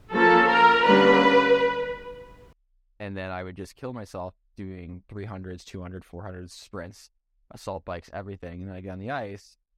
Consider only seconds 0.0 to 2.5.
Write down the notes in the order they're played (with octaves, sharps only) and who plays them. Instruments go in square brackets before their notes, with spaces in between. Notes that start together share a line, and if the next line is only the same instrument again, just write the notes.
[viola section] F3 A#3 C#4 A4
A#4
D3 G3 A#3 C#4 B4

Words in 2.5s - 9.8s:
and then I would just kill myself doing 300s, 200, 400 sprints, assault bikes, everything. And then I get on the ice,